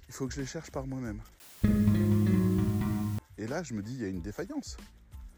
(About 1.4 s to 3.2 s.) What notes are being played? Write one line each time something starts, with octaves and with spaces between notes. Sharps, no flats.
G#2 G#3
G#2
F3
G#2
F#3
G#2
G#2
G#2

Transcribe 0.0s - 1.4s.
Il faut que je les cherche par moi-même.